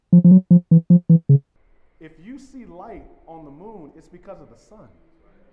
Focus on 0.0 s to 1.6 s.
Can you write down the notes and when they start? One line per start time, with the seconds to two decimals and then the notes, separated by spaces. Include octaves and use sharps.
0.13 F3
0.24 F3
0.31 F#3
0.51 F3
0.71 E3
0.90 F3
1.09 E3
1.29 C#3